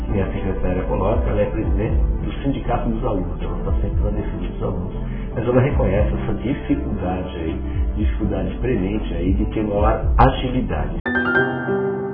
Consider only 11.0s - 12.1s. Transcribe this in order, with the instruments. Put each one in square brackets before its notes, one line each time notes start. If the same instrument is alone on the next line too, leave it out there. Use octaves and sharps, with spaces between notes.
[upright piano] B3 A6
G6
F6
C3 G6
G3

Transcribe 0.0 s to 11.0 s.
E a secretária coloca, ela é presidente do Sindicato dos Alunos, ela está sempre na defesa dos alunos, mas ela reconhece essa dificuldade aí, dificuldade premente aí de ter maior agilidade.